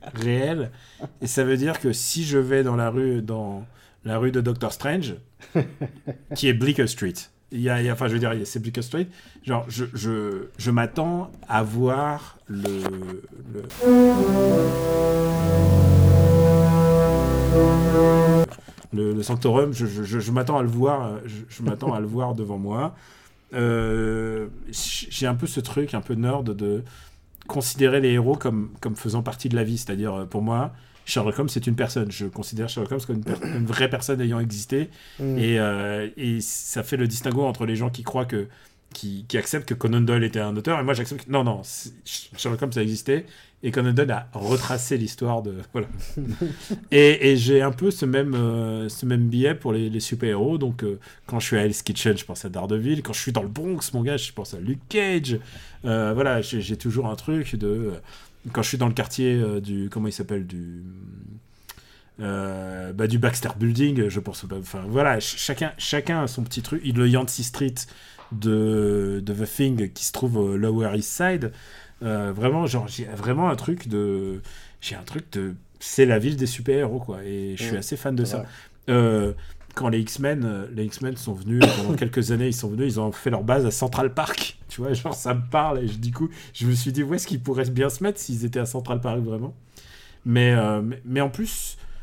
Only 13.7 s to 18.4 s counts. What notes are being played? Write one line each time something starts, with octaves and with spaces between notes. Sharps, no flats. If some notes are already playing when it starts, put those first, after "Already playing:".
C2 C3 B3
G3
E3
F#1 F#2
E3
C2 C3
E3
E3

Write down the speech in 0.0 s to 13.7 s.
réels. Et ça veut dire que si je vais dans la rue, dans la rue de Doctor Strange, qui est Bleecker Street, il y a, enfin, je veux dire, c'est Bleecker Street. Genre, je, je, je m'attends à voir le,